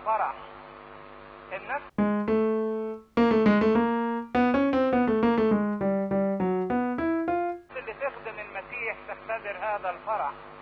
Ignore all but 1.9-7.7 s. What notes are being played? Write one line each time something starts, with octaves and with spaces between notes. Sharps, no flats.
G#3
A3
A#3
A3
G#3
A3
A#3
B3
C#4
C4
B3
A3
A#3
A3
G#3
G3
G3
F#3
B3
E4
F4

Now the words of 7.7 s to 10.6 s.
اللي تخدم المسيح تختبر هذا الفرح.